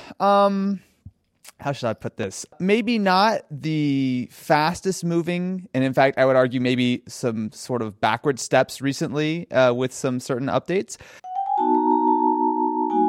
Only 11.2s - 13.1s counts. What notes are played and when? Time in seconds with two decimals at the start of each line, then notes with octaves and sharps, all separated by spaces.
11.24 F#5
11.35 G5
11.46 G#5
11.57 B3 D#4 F#4 A5
11.75 A#5
11.91 A#5
12.07 A5
12.90 G3 A#3 D#4 F#4 G#5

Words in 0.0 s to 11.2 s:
um how should I put this? Maybe not the fastest moving, and in fact, I would argue maybe some sort of backward steps recently uh, with some certain updates.